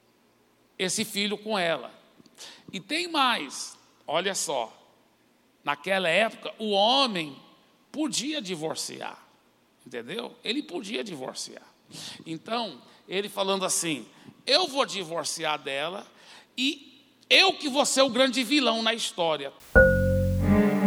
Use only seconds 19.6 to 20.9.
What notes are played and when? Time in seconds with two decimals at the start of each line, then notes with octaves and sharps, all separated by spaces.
19.76 F#1 F#2 C5
20.40 D3 G3 G#3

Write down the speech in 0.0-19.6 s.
esse filho com ela. E tem mais, olha só, naquela época o homem podia divorciar, entendeu? Ele podia divorciar. Então, ele falando assim: eu vou divorciar dela e eu que vou ser o grande vilão na história.